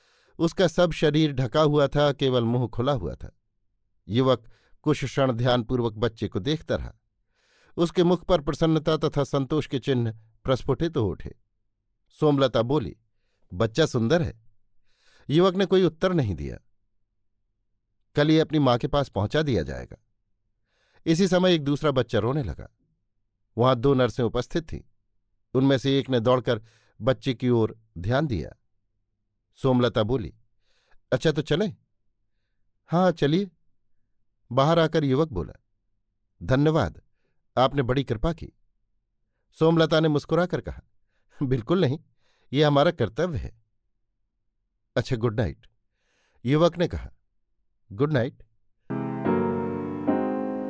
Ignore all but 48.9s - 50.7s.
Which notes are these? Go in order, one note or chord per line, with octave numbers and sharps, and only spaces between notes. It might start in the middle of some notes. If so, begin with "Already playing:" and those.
Already playing: C3 E3 G#3
G2 D3 F#3 A#3
G#3 C4 D#4 F#4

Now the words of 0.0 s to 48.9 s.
उसका सब शरीर ढका हुआ था, केवल मुँह खुला हुआ था। युवक कुछ क्षण ध्यानपूर्वक बच्चे को देखता रहा। उसके मुख पर प्रसन्नता तथा संतोष के चिन्ह प्रस्फुटित हो उठे। सोमलता बोली, बच्चा सुंदर है। युवक ने कोई उत्तर नहीं दिया। कल ही अपनी माँ के पास पहुँचा दिया जाएगा। इसी समय एक दूसरा बच्चा रोने लगा। वहाँ दो नर्सें उपस्थित थीं। उनमें से एक ने दौड़कर बच्चे की ओर ध्यान दिया। सोमलता बोली अच्छा तो चले? हाँ चलिए। बाहर आकर युवक बोला, धन्यवाद। आपने बड़ी कृपा की। सोमलता ने मुस्कुराकर कहा, बिल्कुल नहीं, ये हमारा कर्तव्य है। अच्छा गुड नाइट। युवक ने कहा, गुड नाइट।